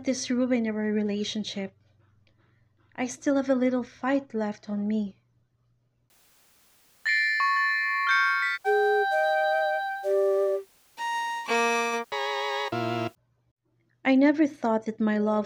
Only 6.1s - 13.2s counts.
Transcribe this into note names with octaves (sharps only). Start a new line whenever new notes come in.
A6 A#6 C7 D7
C#6
A6
F6 G6 C#7
B6
G#4 G5
D#5
G4 D5
A#5
A#3 D6
G#4 C#5 A#5 B5
A#2 E4 F4